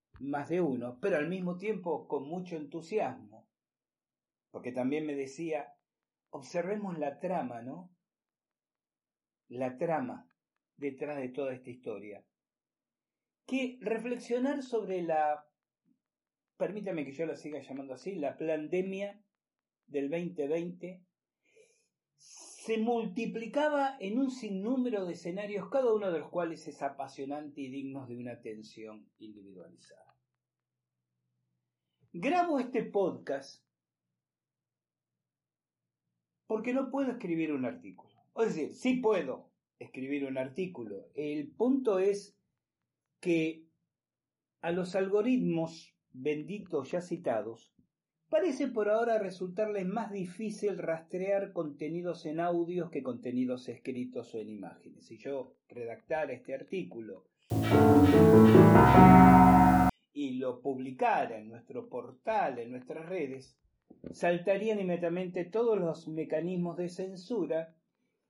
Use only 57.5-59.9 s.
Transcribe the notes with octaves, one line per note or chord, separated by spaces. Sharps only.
A1
G2 D3 A3
F#2
E3 A3
A2
E3 G3
C2
C3 F#3